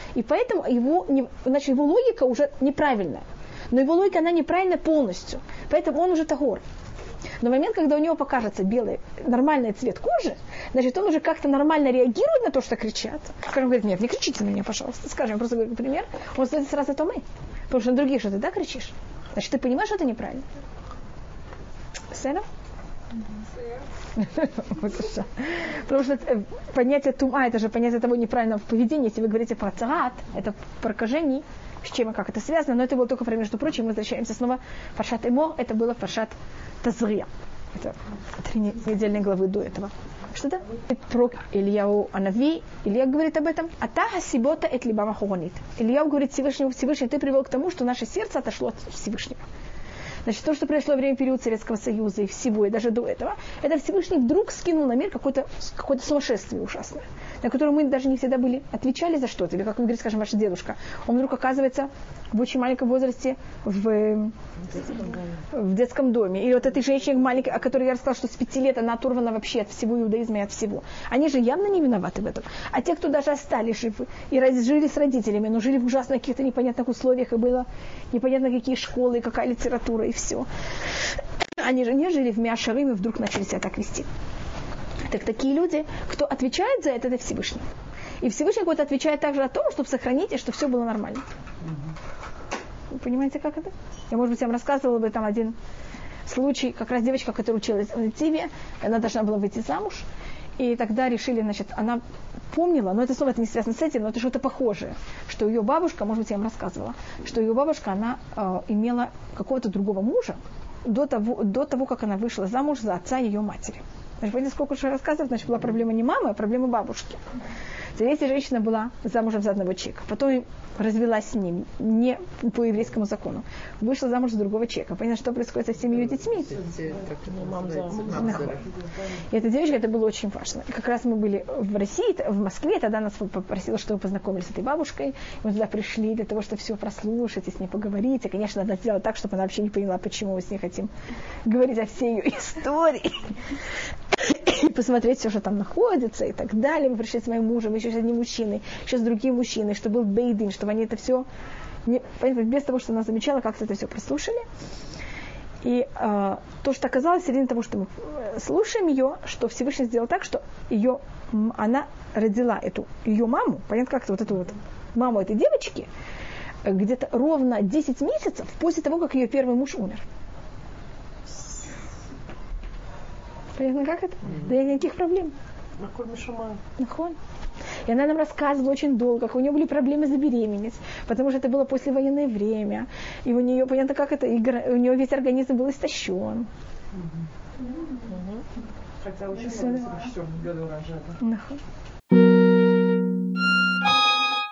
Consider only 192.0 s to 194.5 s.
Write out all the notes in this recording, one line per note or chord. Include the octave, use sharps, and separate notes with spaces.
F#3 B3 A#4
F6
G#5 D#6